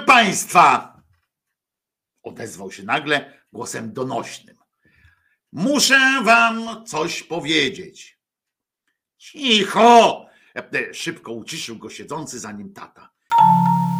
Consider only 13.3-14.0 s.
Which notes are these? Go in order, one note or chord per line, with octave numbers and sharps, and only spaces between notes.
A#5
C#3 F3 A5
A#5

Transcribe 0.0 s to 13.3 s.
państwa, odezwał się nagle głosem donośnym. Muszę wam coś powiedzieć. Cicho! E, Szybko uciszył go siedzący za nim tata.